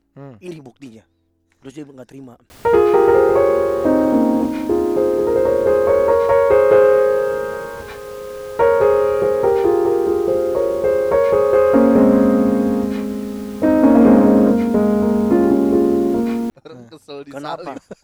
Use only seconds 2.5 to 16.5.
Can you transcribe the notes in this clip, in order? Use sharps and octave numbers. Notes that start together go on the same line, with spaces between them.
A#4
F4 G#4
G4 A#4
A#4
G#4 C5
C5
A#4 C#5
C4 D#4
A#3 C#4
C4 D#4
F4 G#4
G#4 C5
G#4
A#4
C5
A#4 C#5
G#4 C5
A#4 C#5
A#4 C#5
A#4 C#5
G#4 C5
G#4 C5
A#4 C#5
G#4 C5
G#4 C5
G4 A#4
F4 G#4
G4 A#4
F4 G#4
G#4 C5
A#4 C#5
G#4 C5
A#4 C#5
G#4 C5
G#4 C5
A#3 C#4
G#3 C4
C4 D#4
A#3 C#4
A#3
G#3 C4
A#3
G#3 C4
A#3
G#3
A#3
C#4 F4
G4
C#4 F4
F4 G#4
A#3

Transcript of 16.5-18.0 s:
Orang kesel di Kenapa?